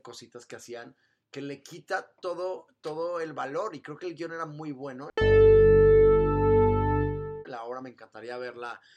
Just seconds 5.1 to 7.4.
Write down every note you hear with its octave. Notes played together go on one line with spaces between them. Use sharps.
G1 A4